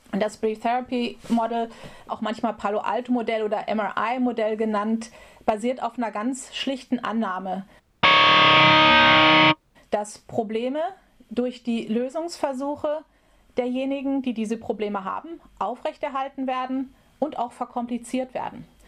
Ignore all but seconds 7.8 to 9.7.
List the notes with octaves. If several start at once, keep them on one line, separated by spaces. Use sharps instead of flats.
D#4 C#5